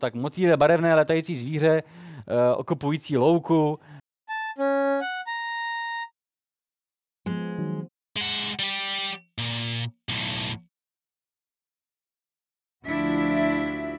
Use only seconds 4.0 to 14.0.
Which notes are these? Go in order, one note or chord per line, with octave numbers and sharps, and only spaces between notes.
A5
C#4
F#5
A#5
F3 G#3 B3
D#3 F#3
G#3 F#5
G3 G4
A#2
B1 A2
D2 F3 D4 E4 F#4 E5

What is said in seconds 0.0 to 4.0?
tak motýl je barevné letající zvíře, uh, okopující louku, uh,